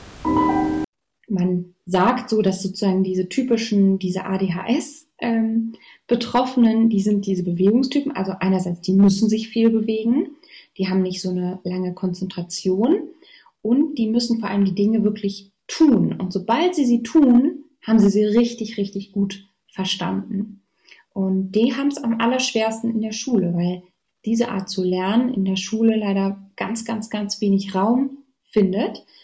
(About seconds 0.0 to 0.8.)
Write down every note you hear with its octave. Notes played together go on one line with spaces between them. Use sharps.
D#2 D#3 G3 C4 B5
B5
G5